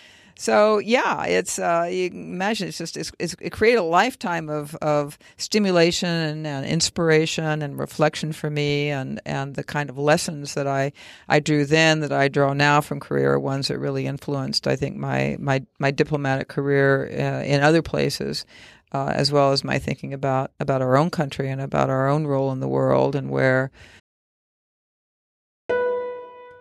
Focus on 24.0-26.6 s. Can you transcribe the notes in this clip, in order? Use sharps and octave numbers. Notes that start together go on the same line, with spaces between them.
B4